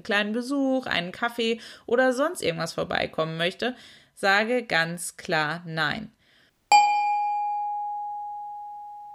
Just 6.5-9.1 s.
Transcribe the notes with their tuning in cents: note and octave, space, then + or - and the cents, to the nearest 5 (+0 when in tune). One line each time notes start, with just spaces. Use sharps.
G#5 -5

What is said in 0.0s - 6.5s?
kleinen Besuch, einen Kaffee oder sonst irgendwas vorbeikommen möchte, sage ganz klar Nein.